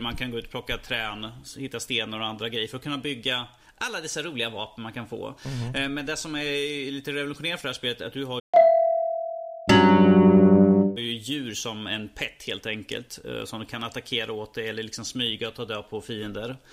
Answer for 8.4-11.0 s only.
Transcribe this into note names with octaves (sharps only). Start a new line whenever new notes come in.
E5 F5
G2 F#3 C#4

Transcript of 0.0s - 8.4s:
Man kan gå ut och plocka trän, hitta stenar och andra grejer för att kunna bygga alla dessa roliga vapen man kan få. Eh, Men det som är lite revolutionerande för det här spelet är att du har